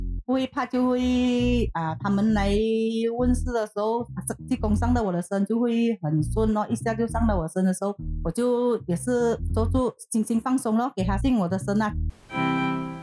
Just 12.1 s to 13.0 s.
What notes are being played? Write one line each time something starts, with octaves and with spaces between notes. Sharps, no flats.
C3 E3 G3 C4 E4 G5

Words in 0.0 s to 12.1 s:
不会怕就会啊，他们来问事的时候，济公上到我的身就会很顺咯，一下就上到我身的时候，我就也是做住轻轻放松咯，给他信我的身啊。